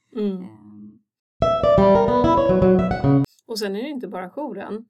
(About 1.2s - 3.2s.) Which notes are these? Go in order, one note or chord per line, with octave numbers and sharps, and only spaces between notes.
E5
D5
G3
A#4
B3
E4
C#5
F#3
F#3
E5
F#5
C#3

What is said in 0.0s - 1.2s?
Mm. Um,